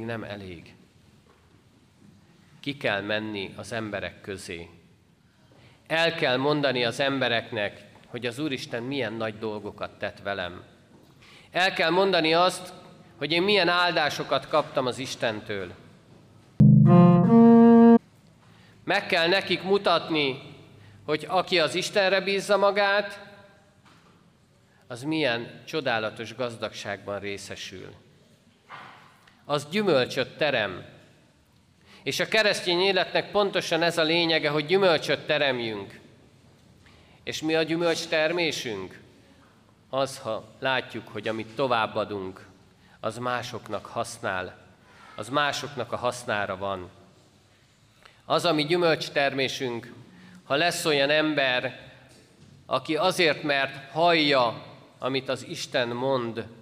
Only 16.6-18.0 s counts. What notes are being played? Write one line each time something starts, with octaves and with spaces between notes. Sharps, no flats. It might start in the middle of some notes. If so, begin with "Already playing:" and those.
Already playing: C3 D#3 G#3
F3
A#3